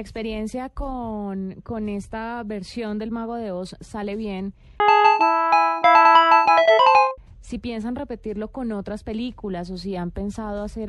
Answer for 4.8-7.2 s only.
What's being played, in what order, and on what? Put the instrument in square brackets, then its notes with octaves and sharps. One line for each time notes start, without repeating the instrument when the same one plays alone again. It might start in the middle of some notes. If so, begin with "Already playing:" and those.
Already playing: [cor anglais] G#4
[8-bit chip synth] A5
A5
[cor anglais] E4 [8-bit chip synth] A5
[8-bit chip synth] G#5
[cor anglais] E4 [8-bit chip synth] F5
[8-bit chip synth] A5
A5
B5
A5
[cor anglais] E4 [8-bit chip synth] G#5
[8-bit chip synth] E5
[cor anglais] A4 [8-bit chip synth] E5
[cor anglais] C5 [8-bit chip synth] B5
[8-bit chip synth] A5
G#5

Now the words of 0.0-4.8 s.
experiencia con, con esta versión del Mago de Oz sale bien,